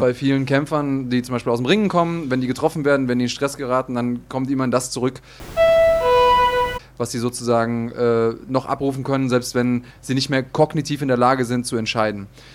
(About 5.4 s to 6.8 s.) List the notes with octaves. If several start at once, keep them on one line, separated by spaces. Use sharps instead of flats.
E5
B4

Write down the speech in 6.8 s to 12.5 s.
was sie sozusagen äh, noch abrufen können, selbst wenn sie nicht mehr kognitiv in der Lage sind zu entscheiden.